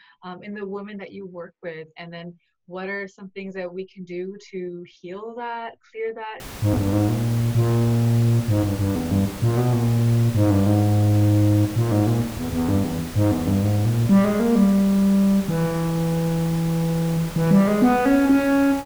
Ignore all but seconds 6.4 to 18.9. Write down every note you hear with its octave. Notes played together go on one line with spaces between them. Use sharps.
G#2
E2
G2
G#2
A#2
A#2
G#2
G2
G2
E2
G2
A#2
B2
A#2
G#2
G2
G#2
A#2
G#2
A#2
E2
E2
G2
E2
G#2
E2
G2
G#2
A#2
G3
G#3
A#3
G3
E3
E3
G3
G#3
B3
C#4
C#4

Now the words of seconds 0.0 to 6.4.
um, in the women that you work with? And then what are some things that we can do to heal that, clear that,